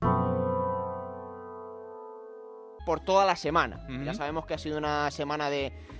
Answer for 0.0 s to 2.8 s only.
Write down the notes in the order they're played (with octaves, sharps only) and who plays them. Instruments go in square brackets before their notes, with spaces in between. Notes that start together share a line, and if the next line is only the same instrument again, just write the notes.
[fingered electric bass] F#2 B2 F3 [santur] A3 B3 C4